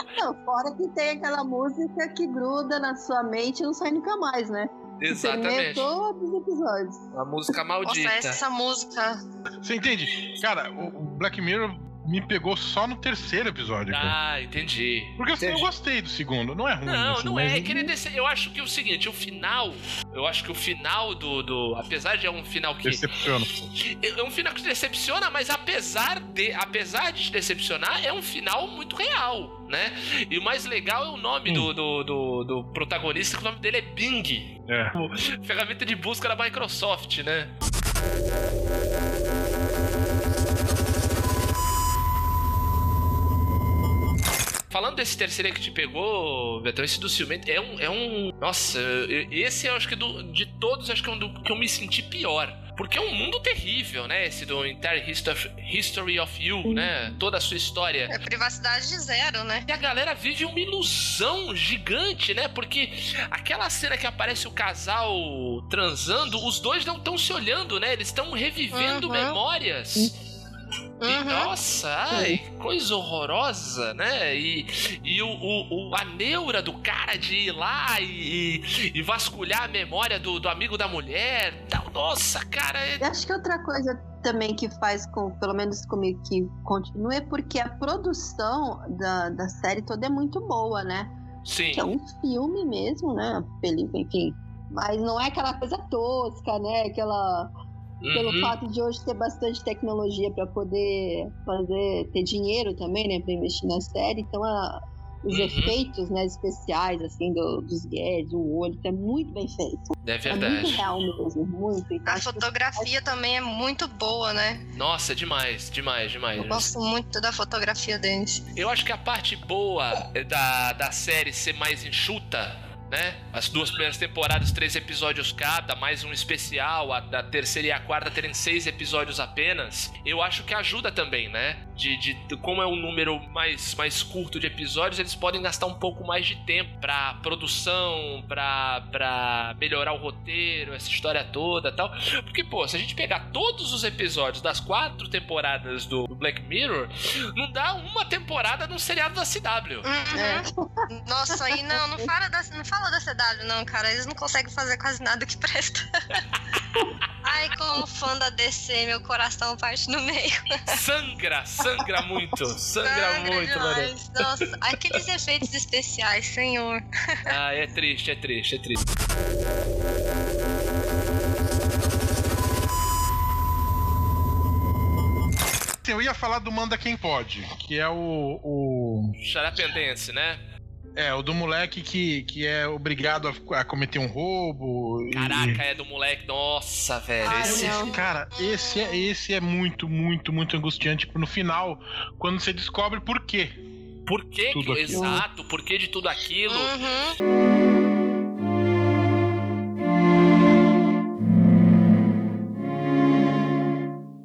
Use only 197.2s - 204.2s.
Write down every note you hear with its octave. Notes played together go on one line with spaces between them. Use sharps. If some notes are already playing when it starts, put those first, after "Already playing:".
Already playing: G#3 B3 D4 F#4
G#2 G#3 D4 F4
F3 A3 D4 F4
A2 F3 G#3 B3
D3 G#3 C#4 F4